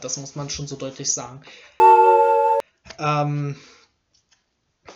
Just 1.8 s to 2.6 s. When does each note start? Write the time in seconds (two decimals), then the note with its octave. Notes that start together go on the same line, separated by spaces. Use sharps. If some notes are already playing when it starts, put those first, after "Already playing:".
Already playing: F#4 A#4 A5
2.03 C#5